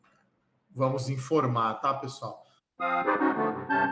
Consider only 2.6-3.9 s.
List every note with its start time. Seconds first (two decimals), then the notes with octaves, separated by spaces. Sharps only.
2.80 F3 C4 F5 D#6
3.06 D#4 G4 G#4 B4 C5 D5
3.19 G#2 C#4 D#4 F#4
3.36 D3 F3 A3 B3
3.52 G2 C3
3.70 G2 C3 C#4 A5 G6